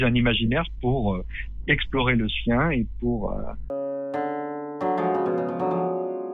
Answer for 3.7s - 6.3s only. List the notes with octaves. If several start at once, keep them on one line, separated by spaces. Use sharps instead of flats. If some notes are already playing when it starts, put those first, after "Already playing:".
Already playing: C#3
D3
D3 F#3
F3 G#3
C#3
B2
C#3
F3
D3 F#3
F3 G#3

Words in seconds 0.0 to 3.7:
un imaginaire pour euh, explorer le sien et pour euh,